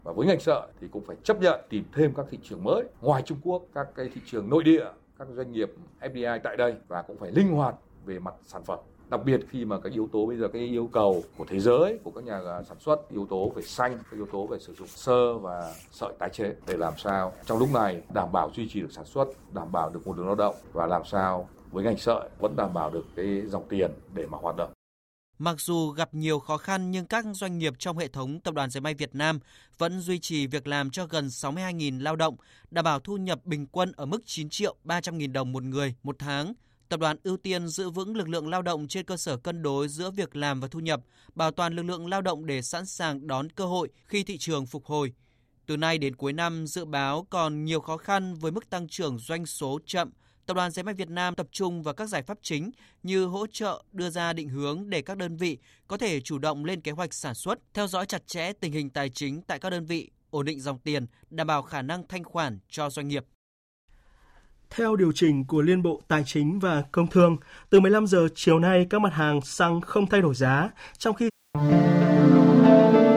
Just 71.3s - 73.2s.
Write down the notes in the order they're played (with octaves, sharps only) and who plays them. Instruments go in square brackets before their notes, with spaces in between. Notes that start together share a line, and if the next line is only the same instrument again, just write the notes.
[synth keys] D3 [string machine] D4
[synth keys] F3 A3
D3
F3 A3
[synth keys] D3 [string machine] C4
[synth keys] F3 A3
[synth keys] D3 [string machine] A#3
[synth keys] F3 A3
A3
D4 A4